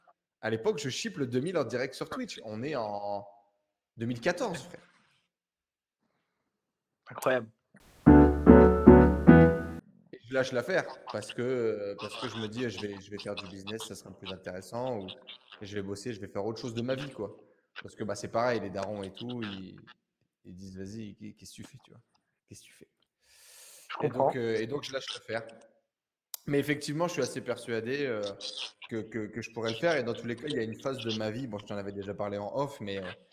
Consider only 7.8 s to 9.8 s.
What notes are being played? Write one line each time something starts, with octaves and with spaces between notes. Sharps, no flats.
D2 D3 B3 D4
D2 D3 F#3 B3 D4 A4
D2 D3 F#3 B3 D4
E2 E3 B3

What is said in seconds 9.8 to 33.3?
Et je lâche l'affaire parce que, euh, parce que je me dis, je vais, je vais faire du business, ça sera plus intéressant, ou je vais bosser, je vais faire autre chose de ma vie, quoi. Parce que bah, c'est pareil, les darons et tout, ils, ils disent, vas-y, qu'est-ce que tu fais, tu vois? Qu'est-ce que tu fais? Je et donc, euh, et donc, je lâche l'affaire. Mais effectivement, je suis assez persuadé euh, que, que, que je pourrais le faire. Et dans tous les cas, il y a une phase de ma vie, bon, je t'en avais déjà parlé en off, mais euh,